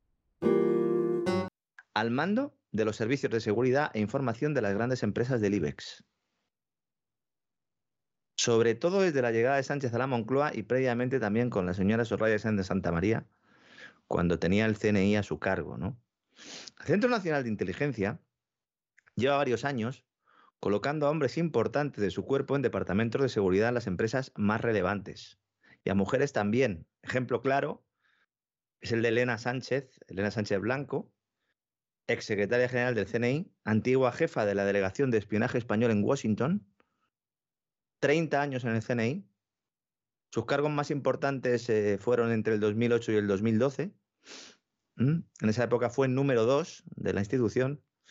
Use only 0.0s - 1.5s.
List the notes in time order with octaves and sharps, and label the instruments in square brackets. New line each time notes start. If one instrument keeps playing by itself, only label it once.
[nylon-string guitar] E3 G3 A#3 [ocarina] F4
[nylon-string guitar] G2 F#3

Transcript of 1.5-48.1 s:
al mando de los servicios de seguridad e información de las grandes empresas del IBEX. Sobre todo desde la llegada de Sánchez a la Moncloa y previamente también con la señora Soraya Sánchez de Santa María, cuando tenía el CNI a su cargo, ¿no? El Centro Nacional de Inteligencia lleva varios años colocando a hombres importantes de su cuerpo en departamentos de seguridad en las empresas más relevantes. Y a mujeres también. Ejemplo claro es el de Elena Sánchez, Elena Sánchez Blanco, exsecretaria general del CNI, antigua jefa de la Delegación de Espionaje Español en Washington, 30 años en el CNI. Sus cargos más importantes eh, fueron entre el 2008 y el 2012. ¿Mm? En esa época fue número dos de la institución